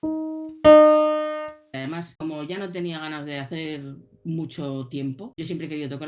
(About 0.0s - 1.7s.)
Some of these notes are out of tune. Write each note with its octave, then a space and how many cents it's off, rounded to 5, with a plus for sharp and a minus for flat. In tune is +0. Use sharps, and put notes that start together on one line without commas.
D#4 +20
D#4 -35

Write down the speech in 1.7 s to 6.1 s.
además, como ya no tenía ganas de hacer mucho tiempo, yo siempre he querido tocar